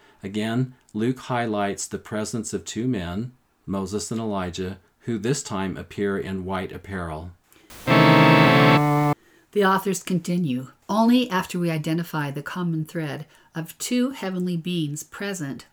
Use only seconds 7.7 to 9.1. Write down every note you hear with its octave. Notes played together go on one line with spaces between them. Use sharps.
C3 D#3 E3 A3 C#4
D3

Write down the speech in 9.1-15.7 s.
The authors continue Only after we identify the common thread of two heavenly beings present